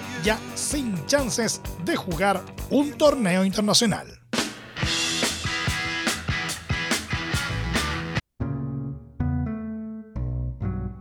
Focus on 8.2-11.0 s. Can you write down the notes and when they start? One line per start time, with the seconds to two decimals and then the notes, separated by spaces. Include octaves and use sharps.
8.40 D2 A#2 C#3
9.20 E2 C#3 B3
9.46 A3
10.16 B1
10.60 B1 G2 F3 F#3